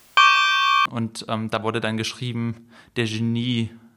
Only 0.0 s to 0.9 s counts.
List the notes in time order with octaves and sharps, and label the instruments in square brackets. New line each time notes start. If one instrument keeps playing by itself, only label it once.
[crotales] C#6 D6 G6 D7 G7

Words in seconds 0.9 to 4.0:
Und ähm, da wurde dann geschrieben, der Genie,